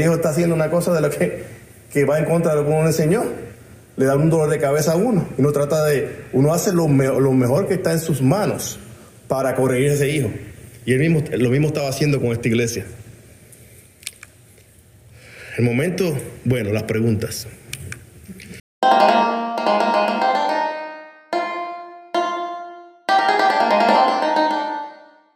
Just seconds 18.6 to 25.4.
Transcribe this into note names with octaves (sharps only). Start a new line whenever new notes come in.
C4
A#3
G#3
A#3
A#3
G#3
A#3
G#3
A#3
C4
D4
D#4
F4
F4
G4
A#4
G#4
G4
D4
A#3
G#3
A#3
D4
C4
D4
D#4
D#4
D4